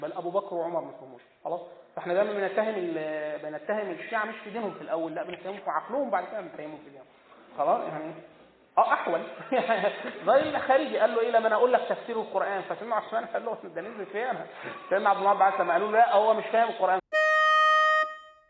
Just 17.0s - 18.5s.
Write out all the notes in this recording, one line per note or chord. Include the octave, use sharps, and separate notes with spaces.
D#5